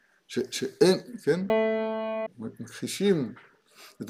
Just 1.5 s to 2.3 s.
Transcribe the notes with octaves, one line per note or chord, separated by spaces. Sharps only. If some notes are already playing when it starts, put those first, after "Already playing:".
Already playing: A3